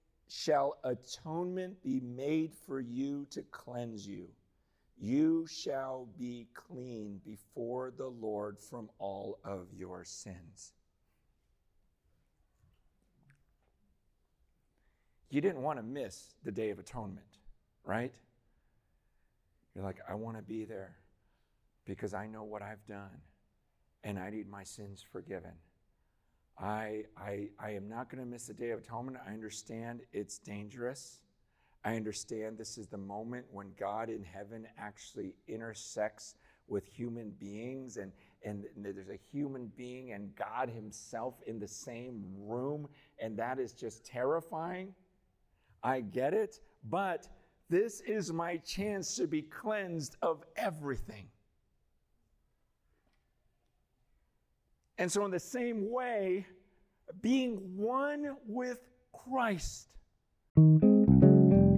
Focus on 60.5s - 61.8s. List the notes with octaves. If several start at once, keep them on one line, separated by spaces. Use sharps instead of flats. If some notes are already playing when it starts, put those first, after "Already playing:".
D#3
G#3 C4
C2
C#3 F#3 G#3
F1 G3